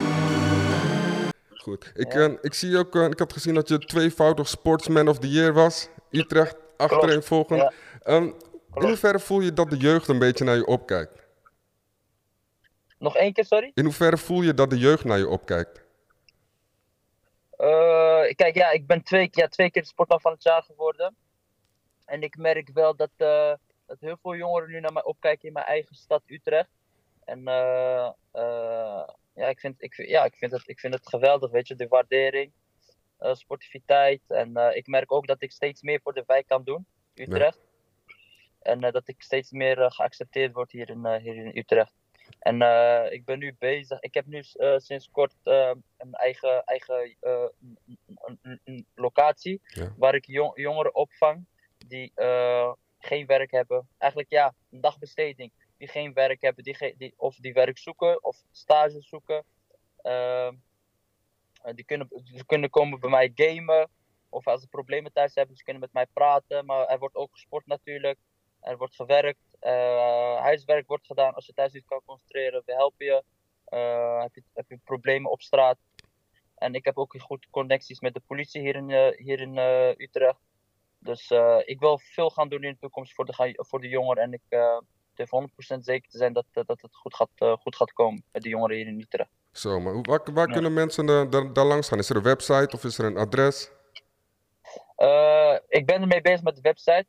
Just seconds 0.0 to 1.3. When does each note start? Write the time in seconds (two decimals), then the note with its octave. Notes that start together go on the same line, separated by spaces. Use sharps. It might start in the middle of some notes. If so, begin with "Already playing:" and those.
Already playing: G2 D#3 G3 B3 D4 C#6
0.27 F#6
0.70 D3 F3 G#3 G6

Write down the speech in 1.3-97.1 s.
Goed. Ik, Ja. eh, ik zie ook, eh, ik had gezien dat je tweevoudig Sportsman of the Year was. Utrecht, achterin. Ja. Ehm, in hoeverre voel je dat de jeugd een beetje naar je opkijkt? Nog één keer, sorry? In hoeverre voel je dat de jeugd naar je opkijkt? Eh, kijk, ja, ik ben twee, ja, twee keer sportman van het jaar geworden. En ik merk wel dat, dat heel veel jongeren nu naar mij opkijken in mijn eigen stad Utrecht. En eh, eh, ja, ik vind, ik, ja ik, vind het, ik vind het geweldig, weet je, de waardering, eh, sportiviteit. En ik merk ook dat ik steeds meer voor de wijk kan doen, Utrecht. En dat ik steeds meer geaccepteerd word hier in, hier in Utrecht. En ik ben nu bezig. Ik heb nu sinds kort een eigen, eigen een- een- een- een locatie Ja. waar ik jong- jongeren opvang die geen werk hebben. Eigenlijk ja, een dagbesteding. Die geen werk hebben, die, die, of die werk zoeken of stage zoeken. En die, kunnen, die kunnen komen bij mij gamen. Of als ze problemen thuis hebben, ze kunnen met mij praten. Maar er wordt ook gesport natuurlijk. Er wordt gewerkt. eh, huiswerk wordt gedaan. Als je thuis niet kan concentreren, we helpen je. Eh, heb, je heb je problemen op straat. En ik heb ook goed connecties met de politie hier in, hier in Utrecht. Dus ik wil veel gaan doen in de toekomst voor de, voor de jongeren. En ik uh, durf 100% zeker te zijn dat, eh, dat het goed gaat, eh, goed gaat komen met de jongeren hier in Utrecht. Zo, maar waar, waar Ja. kunnen mensen daar, daar langs gaan? Is er een website of is er een adres? Eh, ik ben ermee bezig met de website.